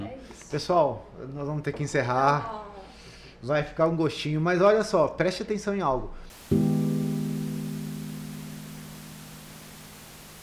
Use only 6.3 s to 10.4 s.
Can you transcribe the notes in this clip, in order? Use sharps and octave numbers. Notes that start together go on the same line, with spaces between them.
D#3 G#3 B3 E4 G4